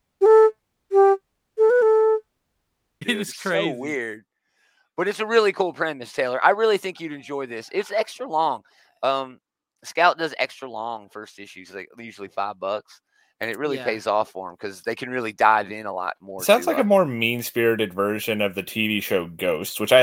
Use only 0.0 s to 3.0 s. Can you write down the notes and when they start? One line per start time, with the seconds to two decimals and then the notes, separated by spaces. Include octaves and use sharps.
0.21 G4
0.26 A4
0.92 G4
1.58 A4
1.70 B4
1.82 A4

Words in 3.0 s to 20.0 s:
It dude. is It's crazy. So weird. But it's a really cool premise, Taylor. I really think you'd enjoy this. It's extra long. Um, Scout does extra long first issues, like usually five bucks, and it really Yeah. pays off for them because they can really dive in a lot more. Sounds like uh, a more mean spirited version of the TV show Ghost, which I